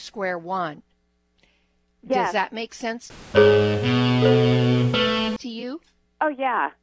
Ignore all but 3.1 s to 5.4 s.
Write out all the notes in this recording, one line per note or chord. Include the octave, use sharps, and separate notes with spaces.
G#2 G#4 C5 C#5
B2
A4 C5
A3 B4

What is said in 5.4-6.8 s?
to you? Oh, yeah.